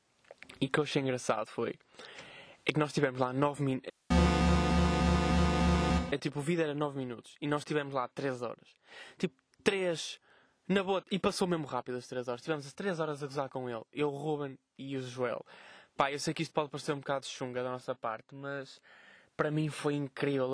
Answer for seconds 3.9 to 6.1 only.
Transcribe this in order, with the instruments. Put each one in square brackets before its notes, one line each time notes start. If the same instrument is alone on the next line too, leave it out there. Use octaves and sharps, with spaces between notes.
[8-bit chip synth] D2 F3 B3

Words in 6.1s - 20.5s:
É, tipo, o vídeo era 9 minutos. E nós estivemos lá 3 horas. Tipo, 3. Na boa. E passou mesmo rápido as 3 horas. Tivemos as 3 horas a gozar com ele. Eu, o Ruben e o Joel. Pá, eu sei que isto pode parecer um bocado chunga da nossa parte, mas para mim foi incrível.